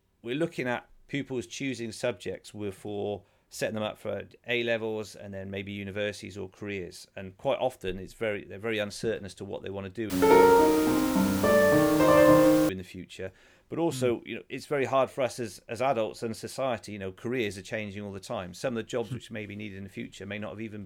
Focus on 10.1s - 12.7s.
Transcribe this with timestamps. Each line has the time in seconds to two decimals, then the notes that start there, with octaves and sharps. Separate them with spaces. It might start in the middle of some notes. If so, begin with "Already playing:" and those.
Already playing: F#2
10.22 A4
10.30 F#3 A#4
10.58 D#4
10.87 C4
11.16 G2
11.43 A3 D5
11.72 D#3
12.00 D#4 C5
12.08 D5
12.17 C5
12.28 D#3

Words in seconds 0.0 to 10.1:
we're looking at pupils choosing subjects were for setting them up for A levels and then maybe universities or careers. And quite often, it's very they're very uncertain as to what they want to do